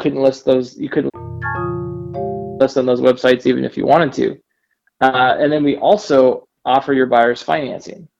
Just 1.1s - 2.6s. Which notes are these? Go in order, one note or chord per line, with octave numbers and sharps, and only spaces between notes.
F2 A#2 D#3
G#5 A5 C#6 F6 G#6 A6
C#3 F3 F4 D#6
G#3 G4 C#5 F5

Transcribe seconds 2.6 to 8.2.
list on those websites even if you wanted to. Uh, and then we also offer your buyers financing,